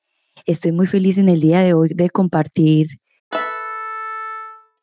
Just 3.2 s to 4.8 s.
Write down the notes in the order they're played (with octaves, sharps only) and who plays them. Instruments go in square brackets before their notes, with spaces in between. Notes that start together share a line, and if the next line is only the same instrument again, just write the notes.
[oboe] A4 [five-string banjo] B4 E5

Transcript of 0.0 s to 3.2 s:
Estoy muy feliz en el día de hoy de compartir